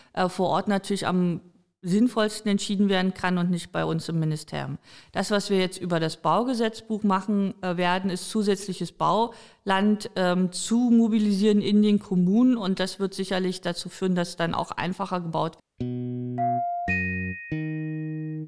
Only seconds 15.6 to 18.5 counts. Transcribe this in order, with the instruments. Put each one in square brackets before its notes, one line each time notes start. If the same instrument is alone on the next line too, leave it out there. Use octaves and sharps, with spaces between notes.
[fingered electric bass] B2
[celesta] F5
[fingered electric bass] F#2 [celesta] A#6 D#7
[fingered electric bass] D#3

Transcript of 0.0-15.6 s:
äh, vor Ort natürlich am sinnvollsten entschieden werden kann und nicht bei uns im Ministerium. Das, was wir jetzt über das Baugesetzbuch machen äh, werden, ist zusätzliches Bauland ähm, zu mobilisieren in den Kommunen und das wird sicherlich dazu führen, dass dann auch einfacher gebaut